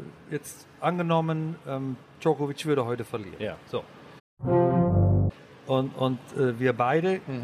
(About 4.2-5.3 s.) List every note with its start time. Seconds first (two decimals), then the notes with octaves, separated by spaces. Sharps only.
4.44 C3 F3
4.85 G1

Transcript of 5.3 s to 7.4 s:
Und, und äh, wir beide